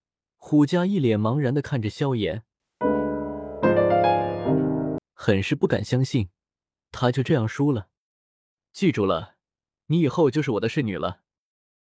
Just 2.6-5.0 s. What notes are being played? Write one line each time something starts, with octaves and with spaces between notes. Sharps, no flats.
D2 D3 G#3 B4
G#2 F3 G#3 C5
D5
F5
G#5
C2 C3 D#3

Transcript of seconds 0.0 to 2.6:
虎家一脸茫然的看着萧炎，